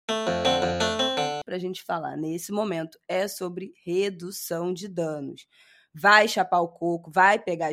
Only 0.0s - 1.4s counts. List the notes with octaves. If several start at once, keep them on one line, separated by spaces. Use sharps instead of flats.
A3
F2
D3 C4
F2
A3 D4
C4
D3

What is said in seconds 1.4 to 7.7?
para a gente falar nesse momento é sobre redução de danos. Vai chapar o coco, vai pegar